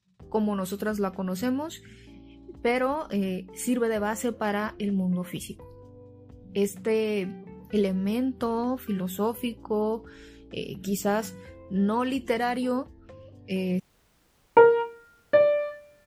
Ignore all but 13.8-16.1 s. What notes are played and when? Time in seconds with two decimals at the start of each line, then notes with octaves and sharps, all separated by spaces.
14.57 A#4
15.33 D5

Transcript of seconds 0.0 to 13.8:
como nosotras la conocemos pero eh, sirve de base para el mundo físico. Este elemento filosófico, eh, quizás no literario, eh,